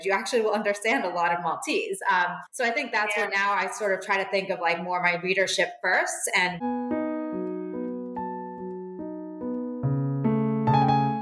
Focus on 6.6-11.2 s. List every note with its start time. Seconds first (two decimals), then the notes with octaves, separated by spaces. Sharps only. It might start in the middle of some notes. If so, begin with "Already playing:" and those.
Already playing: B3 G#5
6.91 D#4
7.32 F#3
7.73 B3
8.16 F#3 A5
8.58 F#3
8.99 D#4
9.41 B3
9.83 C#3
10.24 A3
10.67 C#3 A5
10.74 G#5
10.82 G5
10.88 G#5